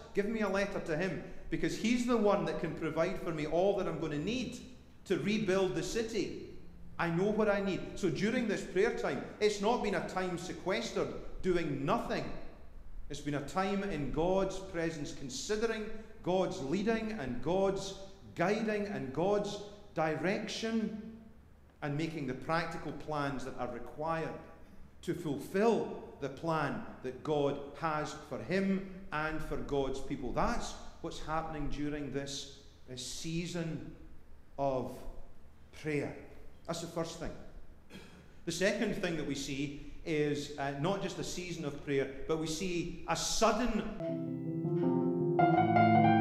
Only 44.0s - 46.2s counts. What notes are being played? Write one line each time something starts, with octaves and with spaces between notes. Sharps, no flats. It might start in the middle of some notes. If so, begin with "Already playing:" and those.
Already playing: E3 E5
C3
C3
E3
F3
C3
C3
F3
E3 F5
F5
A2 F#5
A2 F5
E3 F#5
G5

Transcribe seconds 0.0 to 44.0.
Give me a letter to him because he's the one that can provide for me all that I'm going to need to rebuild the city. I know what I need. So during this prayer time, it's not been a time sequestered doing nothing. It's been a time in God's presence, considering God's leading and God's guiding and God's direction, and making the practical plans that are required to fulfill the plan that God has for him and for God's people. That's what's happening during this, this season of prayer. That's the first thing. The second thing that we see is uh, not just a season of prayer, but we see a sudden